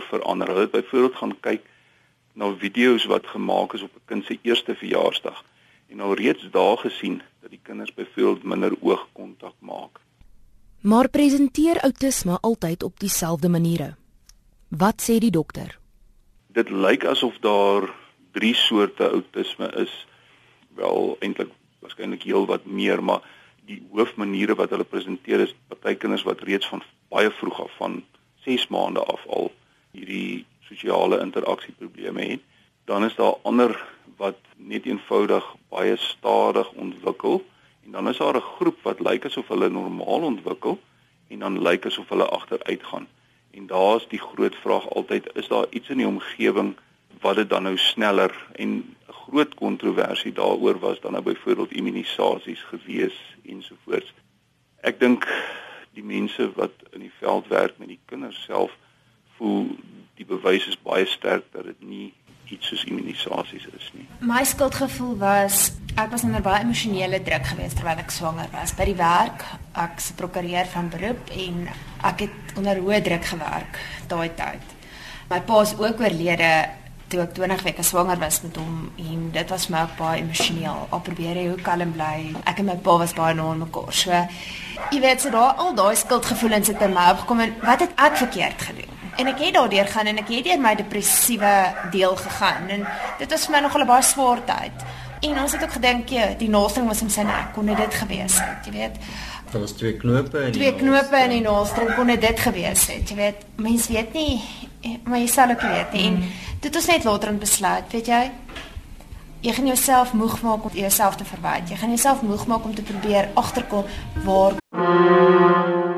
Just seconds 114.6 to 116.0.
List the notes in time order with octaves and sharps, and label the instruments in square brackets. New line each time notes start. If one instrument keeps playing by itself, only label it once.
[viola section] F3 F#3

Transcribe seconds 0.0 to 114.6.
verander. Hulle het byvoorbeeld gaan kyk na video's wat gemaak is op 'n kind se eerste verjaarsdag en alreeds daar gesien dat die kinders byvoorbeeld minder oogkontak maak. Maar presenteer outisme altyd op dieselfde maniere. Wat sê die dokter? Dit lyk asof daar drie soorte outisme is. Wel eintlik waarskynlik heel wat meer, maar die hoofmaniere wat hulle presenteer is party kinders wat reeds van baie vroeg af van 6 maande af al hierdie sosiale interaksieprobleme het. Dan is daar ander wat net eenvoudig baie stadig ontwikkel en dan is daar 'n groep wat lyk asof hulle normaal ontwikkel en dan lyk asof hulle agteruit gaan. En daar's die groot vraag altyd, is daar iets in die omgewing wat dit dan nou sneller en groot kontroversie daaroor was dan nou byvoorbeeld immunisasies gewees ensovoorts. Ek dink die mense wat in die veld werk met die kinders self voel die bewys is baie sterk dat dit nie iets soos immunisasies is nie. My skuldgevoel was ek was onder baie emosionele druk geweest terwyl ek swanger was by die werk. Ek's 'n prokureur van beroep en ek het onder hoë druk gewerk daai tyd. My pa is ook oorlede toe ek 20 weke swanger was met hom en dit was my ook baie emosioneel. Al probeer hy hoe kalm bly. Ek en my pa was baie aan mekaar. So jy weet so daar al daai skuldgevoelens het in my opgekom en wat het ek verkeerd gedoen? En ek het daardeur gaan en ek het deur my depressiewe deel gegaan en dit was vir my nogal 'n baie swaar tyd. En ons het ook gedink jy, die naaldstring was in sy nek, kon dit gewees het, jy weet. Daar was twee knope in Twee knope in die naaldstring kon dit gewees het, jy weet. Mense weet nie, maar jy sal ook weet nie. En dit mm. ons net later in besluit, weet jy? Jy gaan jouself moeg maak om jouself te verwyd. Jy gaan jouself moeg maak om te probeer agterkom waar